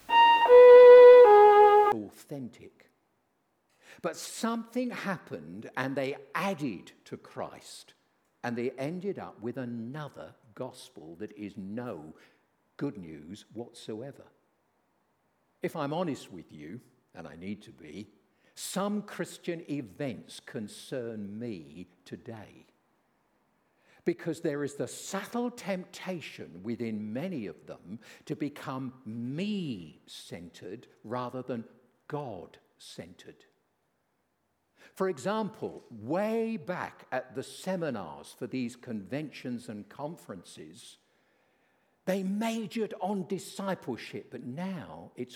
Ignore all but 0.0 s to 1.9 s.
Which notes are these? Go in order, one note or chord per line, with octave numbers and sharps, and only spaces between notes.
A#5
B4
G#4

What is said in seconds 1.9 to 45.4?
authentic but something happened and they added to Christ and they ended up with another gospel that is no good news whatsoever. If I'm honest with you, and I need to be, some Christian events concern me today. Because there is the subtle temptation within many of them to become me centered rather than God centered. For example, way back at the seminars for these conventions and conferences, they majored on discipleship, but now it's